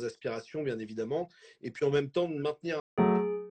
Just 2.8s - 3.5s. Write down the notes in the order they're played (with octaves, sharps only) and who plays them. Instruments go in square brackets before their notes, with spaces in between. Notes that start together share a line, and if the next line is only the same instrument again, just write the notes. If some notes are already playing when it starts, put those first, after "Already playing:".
[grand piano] F#3 A3 [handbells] G#4